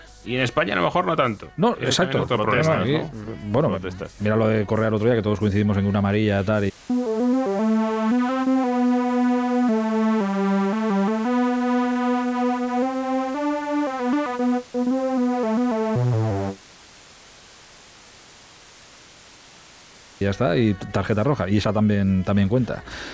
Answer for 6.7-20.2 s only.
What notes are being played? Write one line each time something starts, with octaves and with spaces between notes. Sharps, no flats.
B3
A3
B3
C4
G3
A3
B3
C4
C4
B3
A3
G3
A3
G3
A3
B3
C4
D4
C4
B3
D4
B3
B3
B3
B3
C4
B3
A3
B3
A3
B2
A2
G2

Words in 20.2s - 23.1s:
ya está, y tarjeta roja, y esa también, también cuenta.